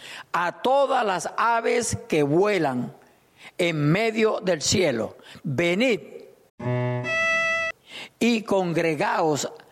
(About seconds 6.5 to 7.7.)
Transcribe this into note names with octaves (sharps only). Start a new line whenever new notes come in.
B2
E5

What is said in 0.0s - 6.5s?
a todas las aves que vuelan en medio del cielo, venid